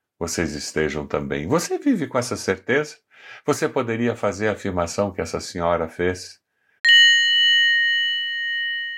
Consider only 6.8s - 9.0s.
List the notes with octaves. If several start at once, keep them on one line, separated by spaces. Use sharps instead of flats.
A#6 F#7